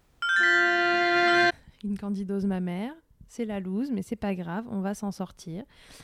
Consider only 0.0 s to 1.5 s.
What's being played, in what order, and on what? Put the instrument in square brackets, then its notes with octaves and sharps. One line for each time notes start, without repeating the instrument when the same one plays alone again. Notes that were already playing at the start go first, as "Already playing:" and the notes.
[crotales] F6
G6
A6
[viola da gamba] F4 [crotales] B6
[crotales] F6
G6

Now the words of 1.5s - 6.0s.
une candidose mammaire. C'est la loose, mais c'est pas grave, on va s'en sortir.